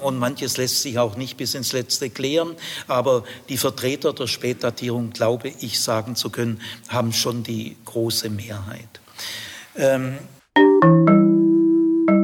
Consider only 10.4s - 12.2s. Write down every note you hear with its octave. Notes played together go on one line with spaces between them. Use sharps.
D4 G4
E3 E4
G3
G3